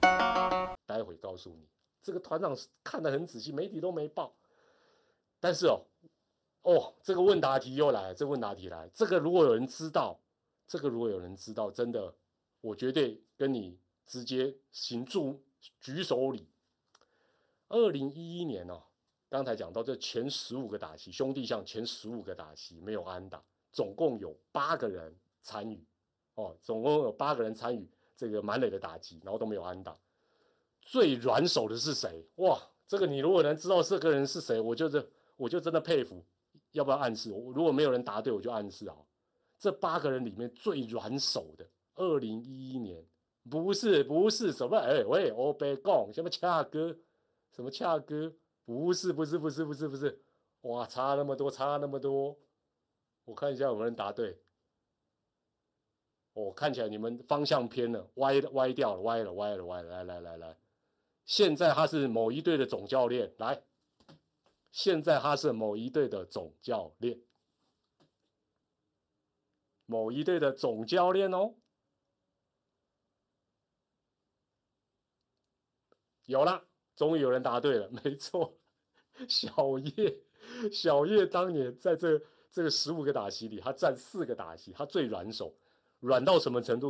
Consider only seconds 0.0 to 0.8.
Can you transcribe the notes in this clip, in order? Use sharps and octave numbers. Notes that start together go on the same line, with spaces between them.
F#3 F#5
A#3
F#3
F#3